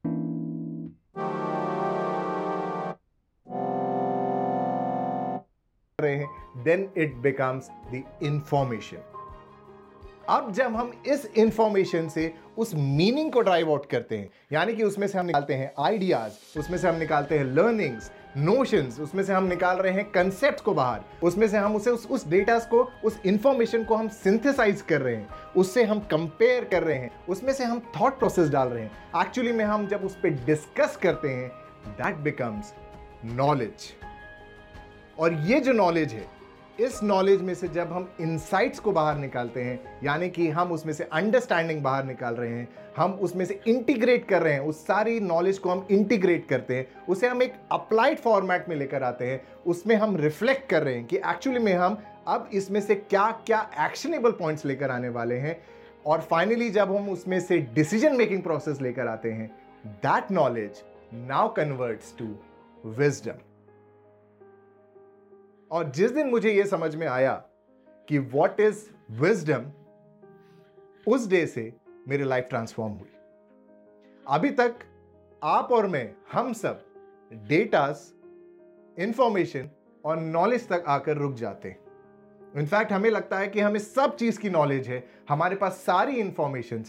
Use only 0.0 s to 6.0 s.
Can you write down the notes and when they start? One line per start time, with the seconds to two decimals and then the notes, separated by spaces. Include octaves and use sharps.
0.05 E3 A#3 C#4 D4 E4
1.16 D#3 F3 F#3 A3 G4
3.48 C3 F3 G3 B3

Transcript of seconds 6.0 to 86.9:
रहे हैं then it becomes the information अब जब हम इस इंफॉर्मेशन से उस मीनिंग को ड्राइव आउट करते हैं, यानी कि उसमें से हम निकालते हैं आइडियाज़ उसमें से हम निकालते हैं लर्निंग्स नोशंस उसमें से हम निकाल रहे हैं कंसेप्ट को बाहर। उसमें से हम उसे उस उस डेटा को, उस इंफॉर्मेशन को हम सिंथेसाइज कर रहे हैं। उससे हम कंपेयर कर रहे हैं। उसमें से हम थॉट प्रोसेस डाल रहे हैं। एक्चुअली में हम जब उस पर डिस्कस करते हैं दैट बिकम्स नॉलेज और ये जो नॉलेज है इस नॉलेज में से जब हम इंसाइट्स को बाहर निकालते हैं, यानी कि हम उसमें से अंडरस्टैंडिंग बाहर निकाल रहे हैं, हम उसमें से इंटीग्रेट कर रहे हैं, उस सारी नॉलेज को हम इंटीग्रेट करते हैं, उसे हम एक अप्लाइड फॉर्मेट में लेकर आते हैं, उसमें हम रिफ्लेक्ट कर रहे हैं कि एक्चुअली में हम अब इसमें से क्या क्या एक्शनेबल पॉइंट्स लेकर आने वाले हैं, और फाइनली जब हम उसमें से डिसीज़न मेकिंग प्रोसेस लेकर आते हैं that knowledge now converts to wisdom और जिस दिन मुझे यह समझ में आया कि वॉट इज़ विजडम उस डे से मेरी लाइफ ट्रांसफॉर्म हुई। अभी तक आप और मैं, हम सब डेटास इंफॉर्मेशन और नॉलेज तक आकर रुक जाते हैं। इनफैक्ट हमें लगता है कि हमें सब चीज़ की नॉलेज है, हमारे पास सारी इंफॉर्मेशन